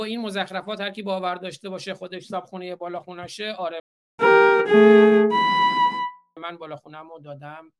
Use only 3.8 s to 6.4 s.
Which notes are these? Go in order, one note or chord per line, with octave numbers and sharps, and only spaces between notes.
G4 A#4
A3 G#4
B5